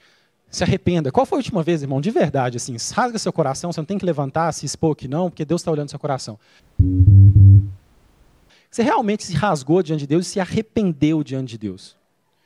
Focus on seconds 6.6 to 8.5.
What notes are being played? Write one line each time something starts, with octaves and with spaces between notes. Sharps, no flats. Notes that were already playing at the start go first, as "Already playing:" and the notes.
F#2
G2
G2